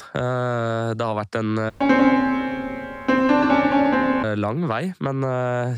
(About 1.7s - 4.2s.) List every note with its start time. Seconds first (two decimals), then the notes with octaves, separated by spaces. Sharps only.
1.80 C#4
1.89 C4
1.99 C#4
3.08 C4
3.29 D4
3.43 D4
3.50 C#4
3.72 C#4
3.92 C4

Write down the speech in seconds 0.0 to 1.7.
det har vært en